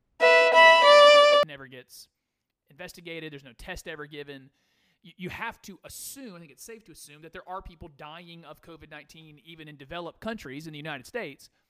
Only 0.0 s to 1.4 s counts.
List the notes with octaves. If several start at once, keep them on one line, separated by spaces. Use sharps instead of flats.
B4 E5
E5 B5
D5